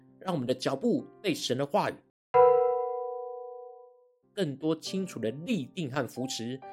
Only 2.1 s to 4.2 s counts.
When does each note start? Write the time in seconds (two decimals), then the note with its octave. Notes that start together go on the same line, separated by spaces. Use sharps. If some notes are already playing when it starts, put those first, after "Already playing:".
2.34 A#4 B4 F#5 B5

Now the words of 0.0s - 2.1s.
让我们的脚步被神的话语